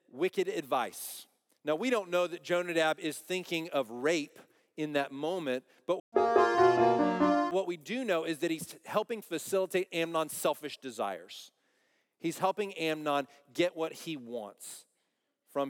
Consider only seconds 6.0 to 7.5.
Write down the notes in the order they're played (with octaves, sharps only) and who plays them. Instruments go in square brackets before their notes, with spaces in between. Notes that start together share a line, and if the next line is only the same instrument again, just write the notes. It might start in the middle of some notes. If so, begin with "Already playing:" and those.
[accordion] A#3 [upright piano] G#4
[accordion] F4 [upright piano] G#4
[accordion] B2 [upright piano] F#4
[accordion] A#3 [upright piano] F4
[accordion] F#3 [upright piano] D4
[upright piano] D4 [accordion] F4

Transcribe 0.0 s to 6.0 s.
wicked advice. Now, we don't know that Jonadab is thinking of rape in that moment, but